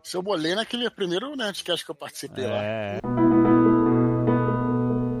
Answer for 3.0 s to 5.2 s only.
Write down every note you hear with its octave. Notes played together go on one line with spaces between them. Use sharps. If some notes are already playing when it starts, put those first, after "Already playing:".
B2 B3
B3 E4
B2
B3 E4
A3 B3 E4
A3
B2
B2
A3 B3
A3
B2
A3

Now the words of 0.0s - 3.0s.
Se eu bolei naquele primeiro Nerdcast que eu participei É.